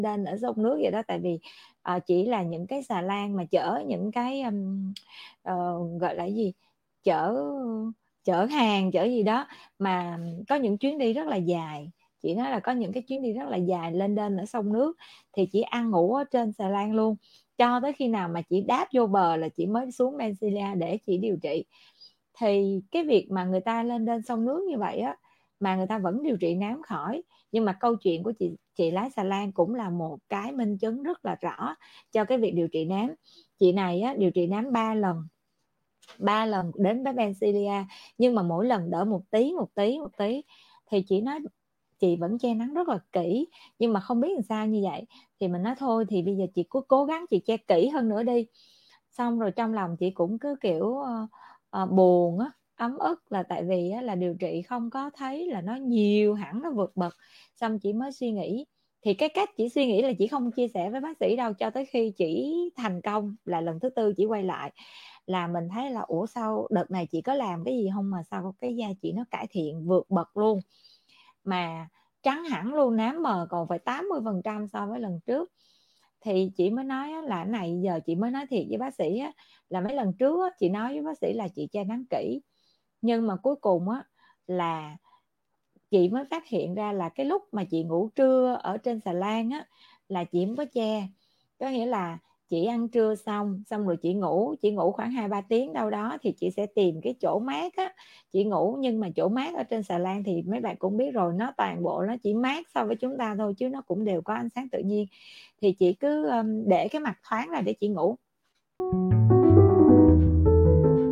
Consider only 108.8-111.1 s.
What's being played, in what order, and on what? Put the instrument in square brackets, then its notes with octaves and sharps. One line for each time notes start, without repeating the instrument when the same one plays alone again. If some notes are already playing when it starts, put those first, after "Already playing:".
Already playing: [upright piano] F#4
[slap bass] F#3
A2
[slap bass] C4 [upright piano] F#4
[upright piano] E4
[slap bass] G2
[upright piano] G4
[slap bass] G2 [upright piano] F#4
[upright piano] D#4
[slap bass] G2 [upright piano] B3
[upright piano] D#4
[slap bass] E2
E2
[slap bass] E2 [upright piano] A4
[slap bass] D#3 [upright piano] B4
[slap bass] C4 [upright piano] A4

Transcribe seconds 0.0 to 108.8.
đên ở sông nước vậy đó. Tại vì uh, chỉ là những cái xà lan mà chở những cái um, uh, gọi là gì? Chở chở hàng chở gì đó. Mà có những chuyến đi rất là dài. Chị nói là có những cái chuyến đi rất là dài lên đên ở sông nước. Thì chị ăn ngủ ở trên xà lan luôn. Cho tới khi nào mà chị đáp vô bờ là chị mới xuống Mencilia để chị điều trị. Thì cái việc mà người ta lên đên sông nước như vậy á mà người ta vẫn điều trị nám khỏi. Nhưng mà câu chuyện của chị chị lái xà lan cũng là một cái minh chứng rất là rõ cho cái việc điều trị nám. Chị này á, điều trị nám 3 lần ba lần đến với Bencilia nhưng mà mỗi lần đỡ một tí một tí một tí thì chị nói chị vẫn che nắng rất là kỹ. Nhưng mà không biết làm sao như vậy. Thì mình nói thôi thì bây giờ chị cứ cố gắng chị che kỹ hơn nữa đi. Xong rồi trong lòng chị cũng cứ kiểu uh, uh, buồn á ấm ức là tại vì á, là điều trị không có thấy là nó nhiều hẳn nó vượt bậc. Xong chị mới suy nghĩ. Thì cái cách chị suy nghĩ là chị không chia sẻ với bác sĩ đâu cho tới khi chị thành công là lần thứ tư chị quay lại là mình thấy là, ủa, sao đợt này chị có làm cái gì không mà sao cái da chị nó cải thiện vượt bậc luôn? Mà trắng hẳn luôn, nám mờ còn phải 80% so với lần trước. Thì chị mới nói là này, giờ chị mới nói thiệt với bác sĩ là mấy lần trước chị nói với bác sĩ là chị che nắng kỹ. Nhưng mà cuối cùng á, là chị mới phát hiện ra là cái lúc mà chị ngủ trưa ở trên xà lan á, là chị không có che. Có nghĩa là chị ăn trưa xong xong rồi chị ngủ chị ngủ khoảng hai ba tiếng đâu đó thì chị sẽ tìm cái chỗ mát á. Chị ngủ nhưng mà chỗ mát ở trên xà lan thì mấy bạn cũng biết rồi nó toàn bộ nó chỉ mát so với chúng ta thôi chứ nó cũng đều có ánh sáng tự nhiên. Thì chị cứ um, để cái mặt thoáng ra để chị ngủ.